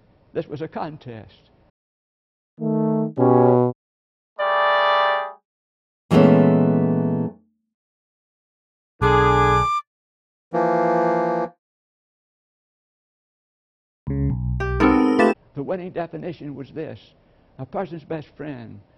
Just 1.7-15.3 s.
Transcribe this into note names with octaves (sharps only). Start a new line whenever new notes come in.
D#3 A3
B2 C#4 G4
G3 A3 G4 G#4 D5
A#2 E3 G#3 A3 B3 C#4
B1 D3 G#4 D6
E3 F3 A#3
C#2 C#3
B1
G4
G#2 B3 C4 A4 A#4
A3 F4 G4 B4 A6 E7